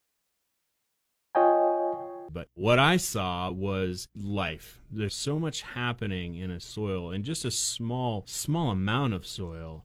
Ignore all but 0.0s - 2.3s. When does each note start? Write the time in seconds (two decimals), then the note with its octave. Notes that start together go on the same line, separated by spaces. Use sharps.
1.35 F4 C#5 D#5 G5 G#5